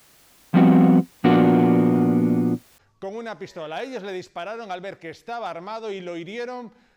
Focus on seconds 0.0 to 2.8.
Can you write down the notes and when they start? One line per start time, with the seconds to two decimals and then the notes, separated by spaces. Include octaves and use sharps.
0.54 F3 G3 B3 C4 F#4
1.24 A#2 F3 A#3 B3 D4 F#4